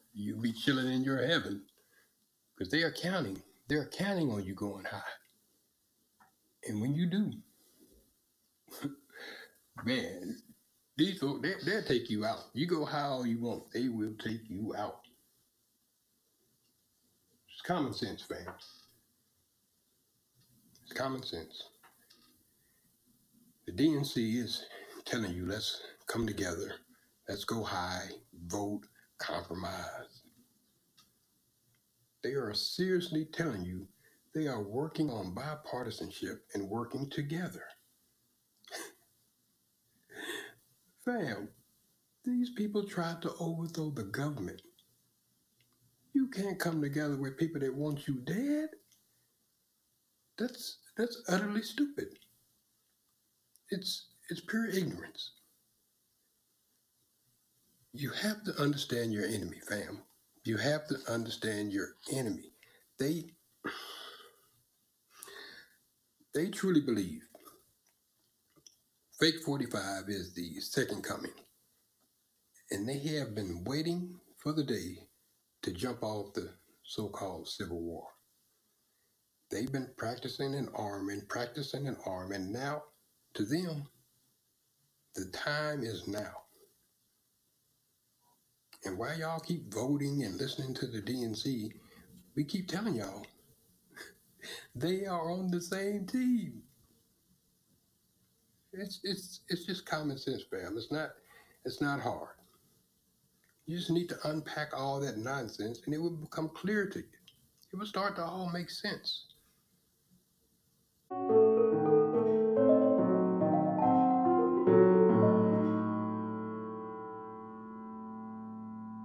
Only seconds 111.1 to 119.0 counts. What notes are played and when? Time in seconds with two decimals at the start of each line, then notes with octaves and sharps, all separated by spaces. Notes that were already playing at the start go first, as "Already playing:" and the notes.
Already playing: C#4 F#4
111.29 A3 A4
111.57 A#4
111.72 D#3
111.86 A4
112.13 A3 A#4
112.56 C4 C#5
112.69 D#5
112.82 C#5
112.98 F#3 D#5
113.41 D#3 D#5
113.53 F5
113.65 D#5
113.78 A5
113.82 C4 F#5
114.10 F#5
114.25 F4
114.39 A#4
114.57 F#4
114.67 F#3 A4
114.94 A4
115.09 A2
115.22 D#5
115.51 D#4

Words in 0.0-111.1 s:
You'll be chilling in your heaven. Because they are counting. They're counting on you going high. And when you do, man, these folks, they, they'll take you out. You go high all you want, they will take you out. It's common sense, fam. It's common sense. The DNC is telling you, let's come together, let's go high, vote, compromise. They are seriously telling you they are working on bipartisanship and working together. Fam, these people tried to overthrow the government. You can't come together with people that want you dead. That's that's utterly stupid. It's it's pure ignorance. You have to understand your enemy, fam. You have to understand your enemy. They they truly believe Fake 45 is the second coming. And they have been waiting for the day to jump off the so called Civil War. They've been practicing and arming, practicing and arming. And now, to them, the time is now. And while y'all keep voting and listening to the DNC, we keep telling y'all they are on the same team. It's it's it's just common sense, fam. It's not it's not hard. You just need to unpack all that nonsense and it will become clear to you. It will start to all make sense.